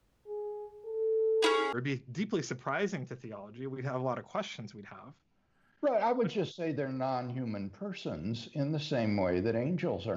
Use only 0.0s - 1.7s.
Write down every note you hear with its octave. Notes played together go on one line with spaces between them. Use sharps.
G#4
A4
C#4 E4 G#4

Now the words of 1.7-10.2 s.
It would be deeply surprising to theology. We'd have a lot of questions we'd have. Right. I would just say they're non human persons in the same way that angels are